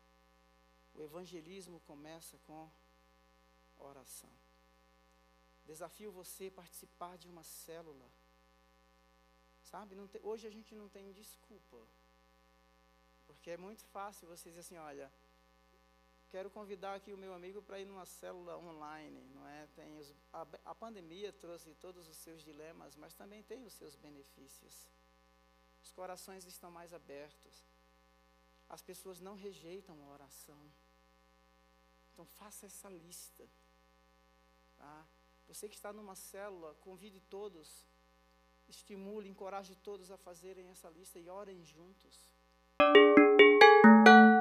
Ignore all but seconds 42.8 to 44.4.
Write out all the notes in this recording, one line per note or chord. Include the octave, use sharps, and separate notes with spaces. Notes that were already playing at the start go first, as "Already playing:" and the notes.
Already playing: D4 D5 D6
G#4
D4
G#4
A4 G#5 G#6
A3
A4 F#5 F#6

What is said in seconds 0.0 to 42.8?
O evangelismo começa com oração. Desafio você a participar de uma célula. Sabe, tem, hoje a gente não tem desculpa Porque é muito fácil você dizer assim, olha, quero convidar aqui o meu amigo para ir numa célula online, não é? Tem os, a, a pandemia trouxe todos os seus dilemas, mas também tem os seus benefícios. Os corações estão mais abertos. As pessoas não rejeitam a oração. Então faça essa lista. Tá? Você que está numa célula, convide todos, estimule, encoraje todos a fazerem essa lista e orem juntos.